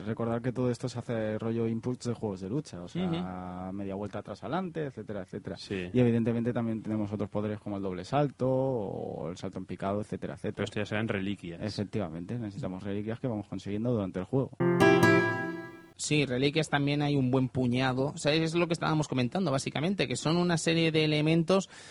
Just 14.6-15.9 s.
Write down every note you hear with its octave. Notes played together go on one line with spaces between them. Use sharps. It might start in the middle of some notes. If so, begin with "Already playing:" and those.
Already playing: C3 F3 C4
E4 G4
E4 G4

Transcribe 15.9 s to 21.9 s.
Sí, reliquias también hay un buen puñado. O sea, es lo que estábamos comentando, básicamente, que son una serie de elementos